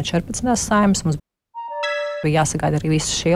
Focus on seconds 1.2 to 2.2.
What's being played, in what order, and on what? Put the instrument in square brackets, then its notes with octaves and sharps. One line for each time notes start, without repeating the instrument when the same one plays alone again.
[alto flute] A#5
D5
[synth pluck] E6 G#6 B6